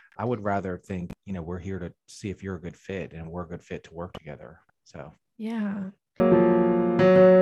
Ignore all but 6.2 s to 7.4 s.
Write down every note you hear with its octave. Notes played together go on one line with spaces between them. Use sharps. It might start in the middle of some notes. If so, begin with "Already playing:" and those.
Already playing: F#3 G#3 A#3
F3
F#3
F#3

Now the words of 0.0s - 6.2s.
I would rather think, you know, we're here to see if you're a good fit and we're a good fit to work together. So, yeah.